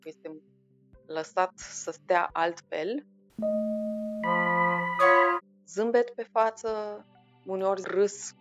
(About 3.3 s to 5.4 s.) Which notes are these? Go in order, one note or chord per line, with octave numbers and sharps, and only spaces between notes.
A3 D#5
F3 B5
F4 C#5 F#5 D#6